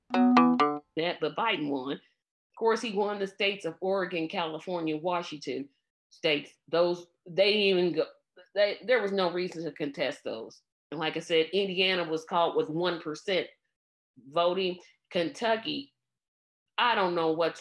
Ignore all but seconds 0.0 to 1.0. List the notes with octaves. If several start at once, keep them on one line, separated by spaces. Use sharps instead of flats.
F#3 B3
E3
D3